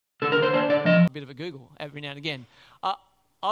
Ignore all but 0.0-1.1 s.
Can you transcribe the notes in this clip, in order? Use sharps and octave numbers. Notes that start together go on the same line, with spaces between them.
D3 A4
A#4
D3
C5
D4 C5
D3 D5
F3 D#5